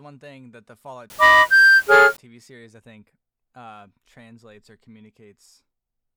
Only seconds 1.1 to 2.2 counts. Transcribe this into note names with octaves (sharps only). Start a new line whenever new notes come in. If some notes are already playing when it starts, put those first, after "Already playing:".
D#5 B5 D6
G6
G#4 A4 C#5 F6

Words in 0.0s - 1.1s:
one thing that the Fallout